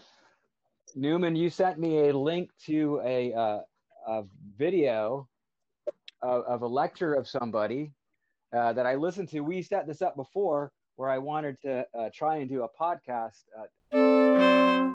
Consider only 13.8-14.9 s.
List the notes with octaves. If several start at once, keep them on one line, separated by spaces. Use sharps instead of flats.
C4 A4 D5
F#3 C5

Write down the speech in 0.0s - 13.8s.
Newman, you sent me a link to a, uh, a video of, of a lecture of somebody uh, that I listened to. We set this up before, where I wanted to uh, try and do a podcast.